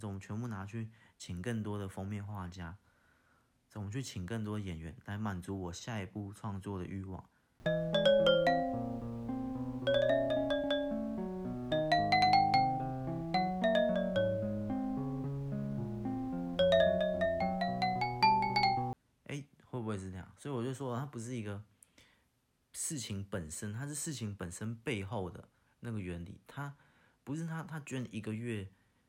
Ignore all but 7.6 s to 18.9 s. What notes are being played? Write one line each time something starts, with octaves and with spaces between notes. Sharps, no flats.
E3 D#5
G#3 D5
C#5
E3
C5
C4 F5
A#2
A#2
C4
B2
B2
C#5
D5
D#5
C#4 E5
D#5
C#4
D5
C#4
D5
A3
F#3
B2
D#3 D#5
F5
G#2
F#5
D#3 F#5
G5
C3 G5
C3
E3
F#3 F#5
A#3 E5
D#5
F#3
D5
G#2 C#5
G#3
C4
C#3
C#3
G#3
A#2
C4
F3
F2 C#5
E5
D#5
F#3
D#5
F2
E5
F#3 G5
F5
B2
F#5
B2
G#5
G3 A5
G#5
B2
G#5
G5
B2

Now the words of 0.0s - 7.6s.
怎么全部拿去请更多的封面画家？怎么去请更多演员来满足我下一步创作的欲望？